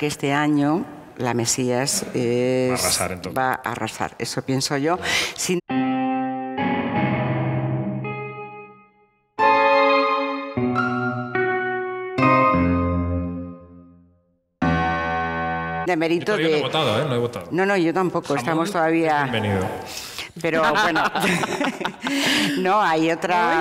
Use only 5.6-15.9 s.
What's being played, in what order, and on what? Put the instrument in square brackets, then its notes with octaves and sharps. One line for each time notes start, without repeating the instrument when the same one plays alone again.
[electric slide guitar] C4 G4
F#3 A#3 B3 C#4 G#4
C3 G3 G#3 D#4 E4 B4
G#4
[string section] C#4 D#6 [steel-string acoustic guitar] A4 C#5 [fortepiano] A5 [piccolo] C6
[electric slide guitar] B2
[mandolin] E6 F6
[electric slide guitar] F#4
[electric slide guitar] C3 D#4 [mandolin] C5 D#6
[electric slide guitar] F2
[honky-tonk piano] E2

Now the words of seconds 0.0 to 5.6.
que este año la Mesías va a arrasar, eso pienso yo, sin